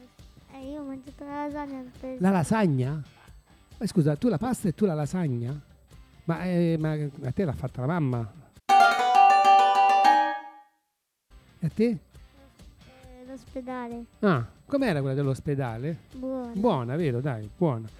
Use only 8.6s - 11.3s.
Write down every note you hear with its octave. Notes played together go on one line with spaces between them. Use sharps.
G4 F#5
D#5 F5
F#5
B4
G4
D5
G4
B4
G4
D5
D#4 G#5